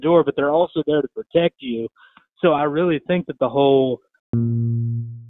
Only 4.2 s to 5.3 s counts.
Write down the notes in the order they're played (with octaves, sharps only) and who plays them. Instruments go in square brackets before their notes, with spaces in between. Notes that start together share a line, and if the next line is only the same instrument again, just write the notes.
[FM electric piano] A#2